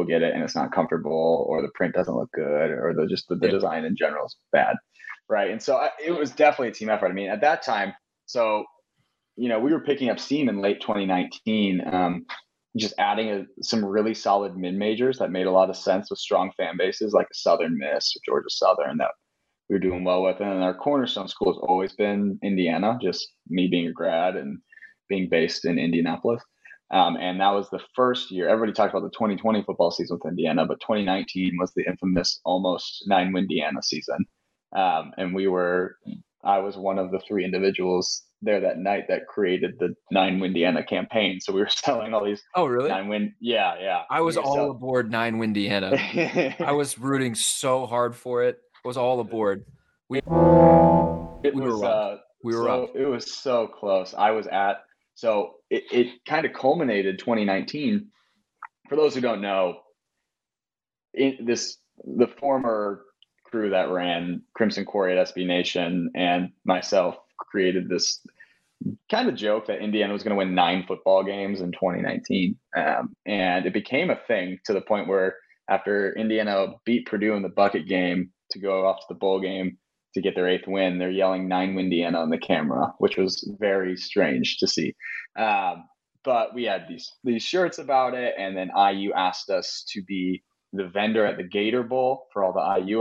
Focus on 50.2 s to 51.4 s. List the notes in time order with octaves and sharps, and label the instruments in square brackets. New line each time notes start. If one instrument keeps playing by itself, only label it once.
[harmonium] E2 E3 F3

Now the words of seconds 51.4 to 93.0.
it we were was, up. uh, we were so up. it was so close. I was at so it, it kind of culminated 2019. For those who don't know, in this the former crew that ran Crimson Quarry at SB Nation and myself created this kind of joke that Indiana was going to win nine football games in 2019, um, and it became a thing to the point where after Indiana beat Purdue in the bucket game to go off to the bowl game to get their eighth win, they're yelling nine Windiana on the camera, which was very strange to see. Um, but we had these these shirts about it, and then IU asked us to be the vendor at the Gator Bowl for all the IU